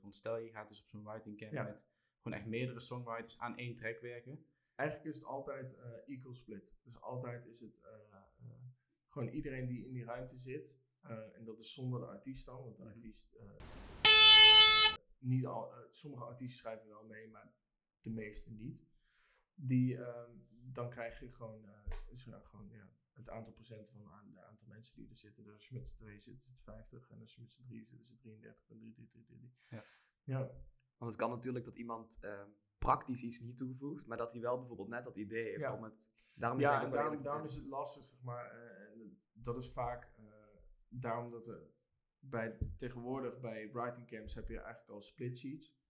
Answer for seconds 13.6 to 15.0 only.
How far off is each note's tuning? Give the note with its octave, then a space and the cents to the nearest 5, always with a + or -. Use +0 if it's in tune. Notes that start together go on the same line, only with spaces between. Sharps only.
A4 -25